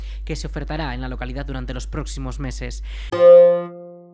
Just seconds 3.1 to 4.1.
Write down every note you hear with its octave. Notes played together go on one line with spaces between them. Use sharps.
F3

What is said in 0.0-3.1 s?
que se ofertará en la localidad durante los próximos meses.